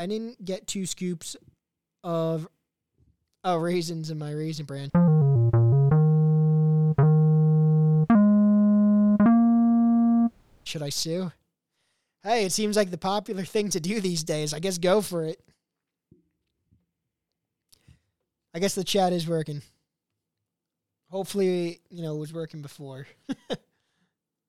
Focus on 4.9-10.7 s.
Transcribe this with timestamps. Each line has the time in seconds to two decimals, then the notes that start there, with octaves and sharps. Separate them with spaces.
4.95 F3
5.08 D#3
5.21 C#3
5.35 A#2
5.53 A#2
5.72 C#3
5.91 D#3
6.98 C#3
7.03 D#3
8.10 A#3
8.15 G#3
9.20 G#3
9.26 A#3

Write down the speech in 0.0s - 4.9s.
I didn't get two scoops of oh raisins in my raisin Bran.